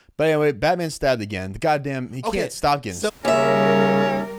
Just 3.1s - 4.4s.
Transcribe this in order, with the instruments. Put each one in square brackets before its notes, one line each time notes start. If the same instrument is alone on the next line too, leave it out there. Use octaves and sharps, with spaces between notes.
[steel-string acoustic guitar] D#2 E5 [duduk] C#3 [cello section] G3 A#4 [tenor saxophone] C#4